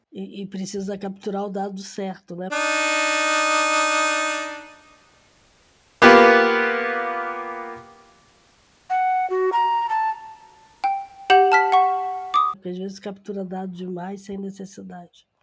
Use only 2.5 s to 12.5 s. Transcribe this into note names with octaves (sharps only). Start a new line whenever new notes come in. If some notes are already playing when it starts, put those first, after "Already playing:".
D4 D#4
A#3 B3 F4 G4 B4
F#5
F#4
A#5
A5
G5
G4 F#5 G6 F#7
A5 F6 B6
F#5 C#6
D6 D#6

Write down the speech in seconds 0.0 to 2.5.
E, e, precisa capturar o dado certo, né?